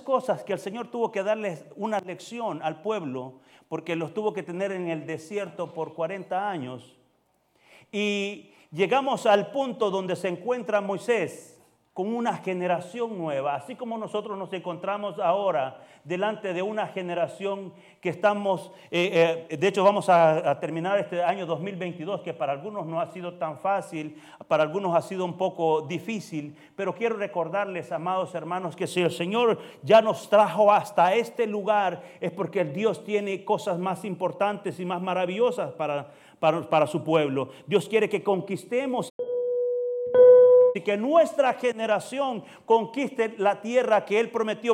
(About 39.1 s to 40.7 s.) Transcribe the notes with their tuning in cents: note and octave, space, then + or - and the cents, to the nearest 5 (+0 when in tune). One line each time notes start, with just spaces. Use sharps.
B4 -15
B4 +15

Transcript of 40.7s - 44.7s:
y que nuestra generación conquiste la tierra que Él prometió.